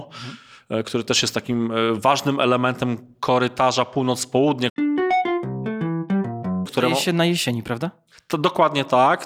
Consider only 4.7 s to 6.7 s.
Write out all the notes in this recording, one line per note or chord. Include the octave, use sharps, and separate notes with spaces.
D4
F#4
F#5
F4
C2
A3
E3
G3
A#2
F#2